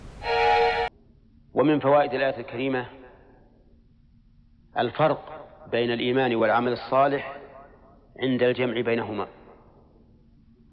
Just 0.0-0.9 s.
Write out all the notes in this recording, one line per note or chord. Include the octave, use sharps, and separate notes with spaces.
A#4 D5 E5 F#5 G#5